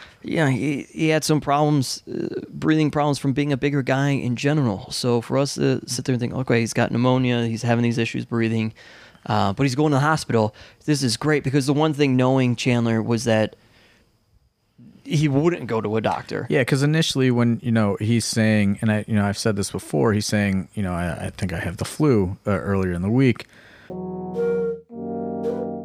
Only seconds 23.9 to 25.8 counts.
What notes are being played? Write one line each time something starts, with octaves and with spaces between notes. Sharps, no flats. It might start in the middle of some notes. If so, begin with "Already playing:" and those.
Already playing: E2 B2 F#3
A#4
F#2 D#3 G3 A#3
A#4
B4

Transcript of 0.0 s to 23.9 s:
Yeah, he he had some problems, uh, breathing problems from being a bigger guy in general. So for us to sit there and think, okay, he's got pneumonia, he's having these issues breathing, uh, but he's going to the hospital. This is great because the one thing knowing Chandler was that he wouldn't go to a doctor. Yeah, because initially when you know he's saying, and I you know I've said this before, he's saying, you know, I, I think I have the flu uh, earlier in the week,